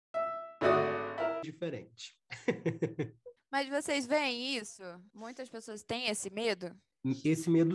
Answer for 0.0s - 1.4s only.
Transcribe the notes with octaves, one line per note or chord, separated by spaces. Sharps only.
E5
G#1 D3 A3 F#4 D5 D#6
E4 A#4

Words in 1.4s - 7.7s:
diferentes. Mas vocês veem isso? Muitas pessoas têm esse medo? Esse medo,